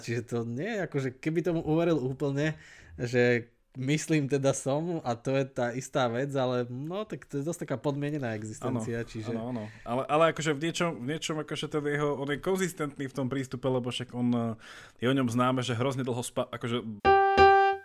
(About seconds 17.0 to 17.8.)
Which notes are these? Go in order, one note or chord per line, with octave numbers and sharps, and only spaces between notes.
G4
G4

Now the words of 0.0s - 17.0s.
Čiže to nie je ako, že keby tomu uveril úplne, že myslím teda som a to je tá istá vec, ale no tak to je dosť taká podmienená existencia. Áno, čiže... áno, áno. Ale, ale akože v niečom, v niečom akože ten jeho, on je konzistentný v tom prístupe, lebo však on eh, je o ňom známe, že hrozne dlho spa, akože